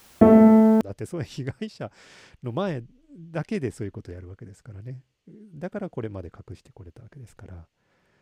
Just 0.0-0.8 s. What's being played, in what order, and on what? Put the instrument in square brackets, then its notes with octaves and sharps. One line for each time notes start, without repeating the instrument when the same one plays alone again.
[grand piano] A3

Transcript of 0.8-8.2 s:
だってそういう被害者の前だけでそういうことをやるわけですからね。だからこれまで隠してこれたわけですから。